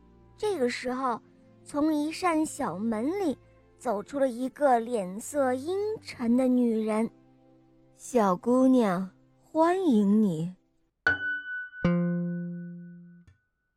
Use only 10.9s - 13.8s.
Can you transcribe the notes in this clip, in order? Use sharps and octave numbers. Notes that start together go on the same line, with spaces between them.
F#6
F3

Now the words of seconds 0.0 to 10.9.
这个时候。从一扇小门里走出了一个脸色阴沉的女人。小姑娘，欢迎你，